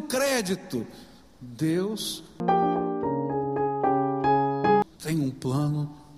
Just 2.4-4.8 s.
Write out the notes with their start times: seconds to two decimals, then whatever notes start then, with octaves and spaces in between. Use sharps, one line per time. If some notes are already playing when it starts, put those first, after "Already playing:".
Already playing: F3 A#3
2.48 G4 G5
2.62 D4
2.75 G4 G5
3.03 C#3 A#4 A#5
3.30 G#4 G#5
3.42 C#3
3.56 G#4 G#5
3.83 C#3 G4 G5
4.24 C#3 G#4 G#5
4.64 G3 G#4 G#5